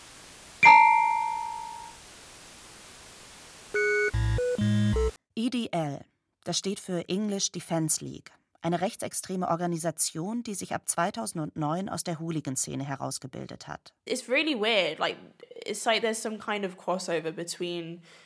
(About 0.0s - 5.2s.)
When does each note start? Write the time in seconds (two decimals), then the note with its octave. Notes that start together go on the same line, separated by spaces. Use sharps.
0.63 A5 A#5 C7 D7
3.74 G#4 F#6 C#7
4.14 A#1 A2
4.38 B4
4.58 A2 G#3
4.93 B1 A4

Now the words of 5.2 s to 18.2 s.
EDL, das steht für English Defense League eine rechtsextreme Organisation, die sich ab 2009 aus der Hooligan-Szene herausgebildet hat. It's really weird. Like it's like there's some kind of crossover between